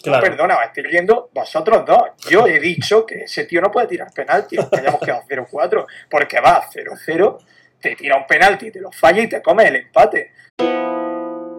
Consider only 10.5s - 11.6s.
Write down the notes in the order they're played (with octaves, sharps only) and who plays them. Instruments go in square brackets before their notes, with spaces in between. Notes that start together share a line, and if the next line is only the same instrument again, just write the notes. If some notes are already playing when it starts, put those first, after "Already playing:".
[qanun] F3 B3 E4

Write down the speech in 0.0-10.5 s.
No, perdona, estoy riendo vosotros dos. Yo he dicho que ese tío no puede tirar penaltis, que hayamos quedado 0-4, porque va 0-0 te tira un penalti, te lo falla y te come el empate.